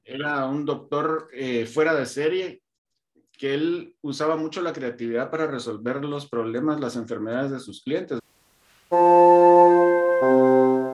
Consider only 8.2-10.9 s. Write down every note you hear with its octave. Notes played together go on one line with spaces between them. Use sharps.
F3 A5
C5
C3